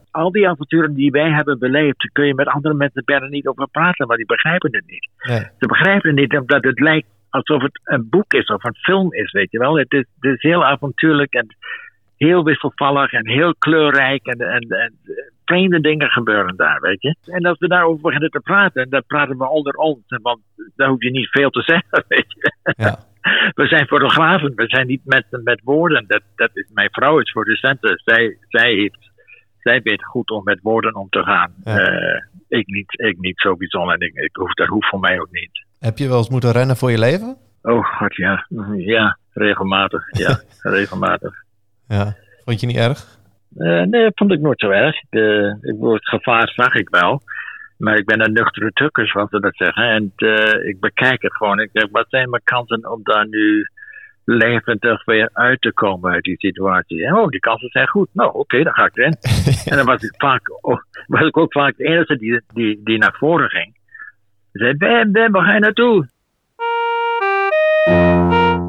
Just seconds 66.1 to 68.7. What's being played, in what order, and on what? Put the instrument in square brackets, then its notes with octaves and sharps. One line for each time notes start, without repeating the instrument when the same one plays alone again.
[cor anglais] A#4
G4
D#5
[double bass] F2
[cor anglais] A#4